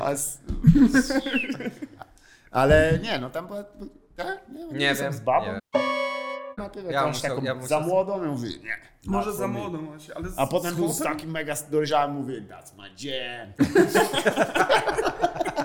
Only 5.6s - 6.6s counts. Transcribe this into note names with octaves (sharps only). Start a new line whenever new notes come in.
C4 C#5 D5 B5 C#6